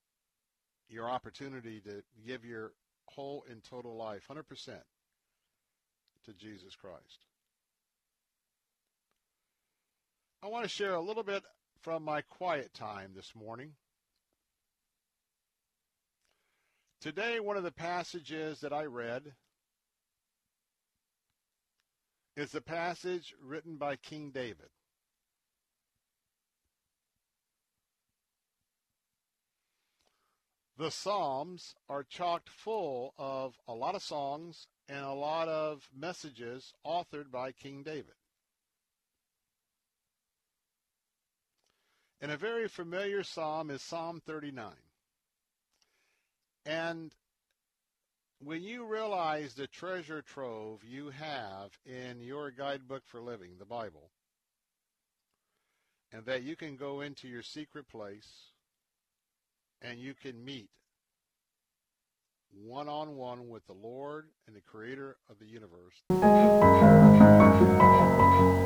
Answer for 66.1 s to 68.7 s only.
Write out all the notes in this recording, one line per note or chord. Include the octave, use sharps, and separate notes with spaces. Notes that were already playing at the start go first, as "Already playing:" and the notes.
Already playing: F#3
G#3 G#5
G#3
F#2 B5
G#1
G#2
G#2
F#2 C#6
F#3
F#1 B5
F#1
F#2 B5
F#2